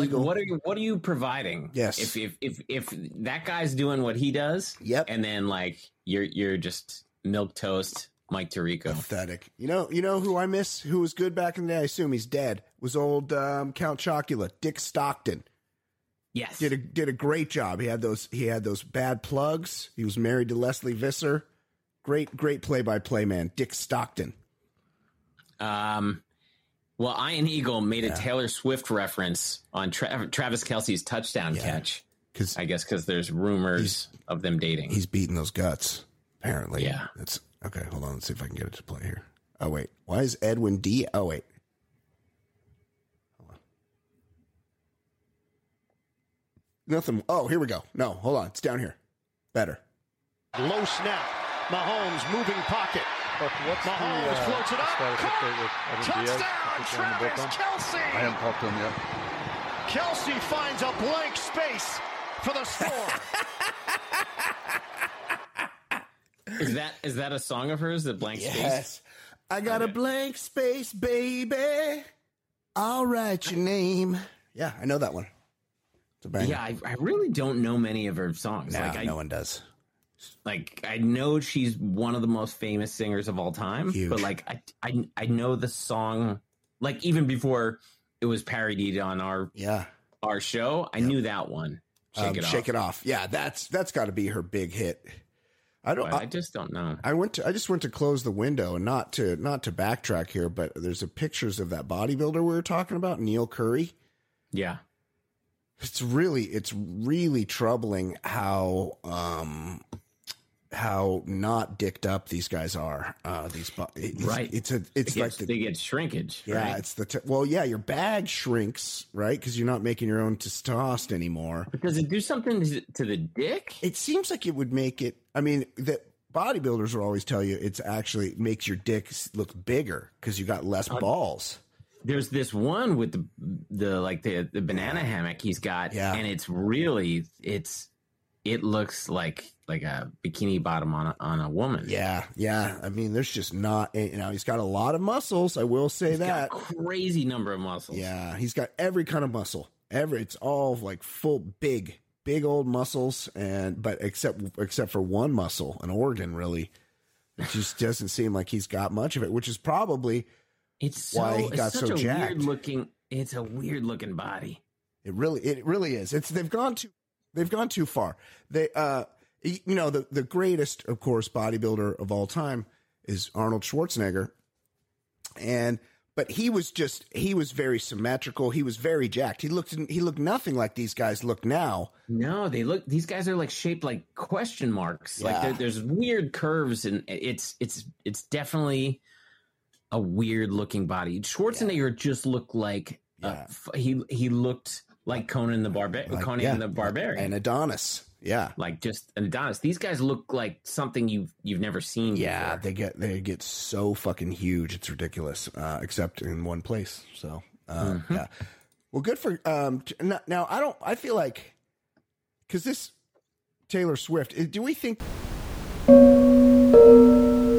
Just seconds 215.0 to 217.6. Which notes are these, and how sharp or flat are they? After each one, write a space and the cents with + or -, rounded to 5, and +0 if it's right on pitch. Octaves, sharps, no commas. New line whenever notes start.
B3 +10 C#5 +0
B3 +0 A#4 +0 D5 +5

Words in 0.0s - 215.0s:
like Eagle. what are you what are you providing? Yes. If if if if that guy's doing what he does, Yep. and then like you're you're just milk toast Mike Tirico. pathetic. You know, you know who I miss, who was good back in the day. I assume he's dead. Was old um, Count Chocula, Dick Stockton. Yes. Did a did a great job. He had those he had those bad plugs. He was married to Lesley Visser. Great great play by play man, Dick Stockton. Um, well, Ian Eagle made a Taylor Swift reference on Tra- Travis Kelce's touchdown catch. Because I guess because there's rumors of them dating. he's beating those guts. Apparently, Yeah. That's okay. Hold on. Let's see if I can get it to play here. Oh wait, why is Edwin D? Oh wait. Hold on. Nothing. Oh, here we go. No, hold on. It's down here. Better. Low snap. Mahomes moving pocket. what's the, Mahomes uh, floats it up. status Caught. update with Evan Diaz? Touchdown, Is he in the Travis? Kelce. I haven't talked to him yet. Kelce finds a blank space for the score. is that is that a song of hers? The blank space. Yes. I got a blank space, baby. I'll write your name. Yeah, I know that one. It's a banger. Yeah, I, I really don't know many of her songs. Nah, like I, no one does. like I know she's one of the most famous singers of all time, Huge. but like I, I I know the song like even before it was parodied on our Yeah. our show. I knew that one. Shake Um, it off. Shake it off. Yeah, that's that's got to be her big hit. I don't. I I, just don't know. I went to. I just went to close the window and not to not to backtrack here, but there's a pictures of that bodybuilder we were talking about, Neil Currey. Yeah. It's really it's really troubling how um how not dicked up these guys are. Uh, these it's, Right. It's a it's They like the, they get shrinkage. yeah. right? It's the t- well yeah your bag shrinks right because you're not making your own testosterone anymore. But does it do something to the dick? It seems like it would make it. I mean, that bodybuilders will always tell you it's actually makes your dick look bigger because you got less Uh, balls. There's this one with the the like the the banana hammock he's got, Yeah. and it's really it's it looks like like a bikini bottom on a, on a woman. Yeah, yeah. I mean, there's just not. Eh, you know, he's got a lot of muscles. I will say He's that. got a crazy number of muscles. Yeah, he's got every kind of muscle. Every it's all like full big, big old muscles, and but except except for one muscle, an organ, really, it just doesn't seem like he's got much of it. Which is probably It's so, Why he it's got such so a jacked. weird looking. It's a weird looking body. It really, it really is. It's they've gone too, they've gone too far. They, uh, you know, the the greatest, of course, bodybuilder of all time is Arnold Schwarzenegger, and but he was just he was very symmetrical. He was very jacked. He looked he looked nothing like these guys look now. No, they look. These guys are like shaped like question marks. Like Yeah. there, there's weird curves, and it's it's it's definitely a weird looking body. Schwarzenegger just looked like uh, he he looked like Conan the Barbar Like, Conan yeah, the Barbarian, and Adonis. Yeah, like just Adonis. These guys look like something you've you've never seen. yeah. before. They get they get so fucking huge. It's ridiculous. Uh, except in one place. So uh, Mm-hmm. yeah. Well, good for um. Now I don't. I feel like because this Taylor Swift. Do we think